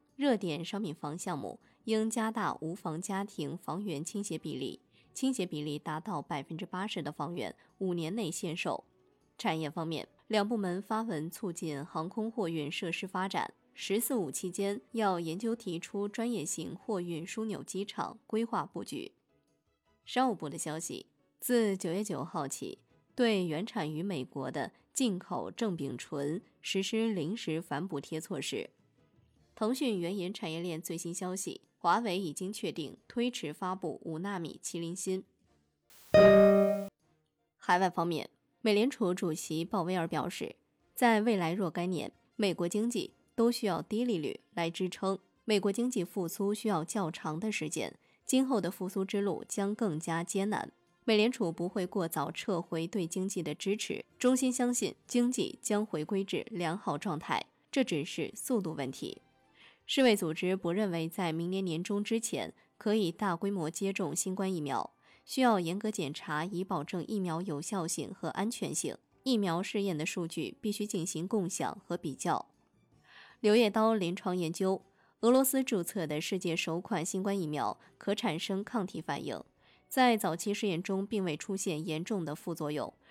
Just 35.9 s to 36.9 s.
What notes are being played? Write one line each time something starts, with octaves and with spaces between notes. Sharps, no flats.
G3 D#5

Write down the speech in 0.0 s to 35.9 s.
热点商品房项目应加大无房家庭房源倾斜比例，倾斜比例达到百分之八十的房源五年内限售。产业方面，两部门发文促进航空货运设施发展。“十四五”期间要研究提出专业型货运枢纽机场规划布局。商务部的消息，自九月九号起，对原产于美国的进口正丙醇实施临时反补贴措施。腾讯原研产业链最新消息，华为已经确定推迟发布五纳米麒麟芯。